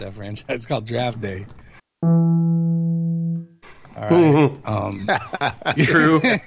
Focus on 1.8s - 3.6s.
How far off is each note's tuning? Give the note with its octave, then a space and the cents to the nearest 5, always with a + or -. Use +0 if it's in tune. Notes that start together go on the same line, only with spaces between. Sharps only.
E3 +15